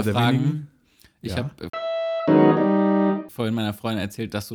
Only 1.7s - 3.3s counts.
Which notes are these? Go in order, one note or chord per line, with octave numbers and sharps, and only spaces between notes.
E5
D#3 F#3 G#3 B3 C#4 D#4
G3 D#4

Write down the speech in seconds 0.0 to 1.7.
fragen, wenigen. Ich ja. habe